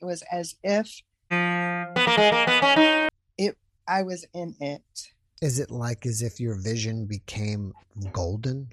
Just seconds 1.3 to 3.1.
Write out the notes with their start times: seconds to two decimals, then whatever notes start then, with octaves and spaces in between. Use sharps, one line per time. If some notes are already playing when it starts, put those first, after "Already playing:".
Already playing: F3
1.96 B3
2.07 A#3
2.17 G#3
2.32 A#3
2.47 B3
2.62 C#4
2.76 D#4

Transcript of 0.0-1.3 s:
It was as if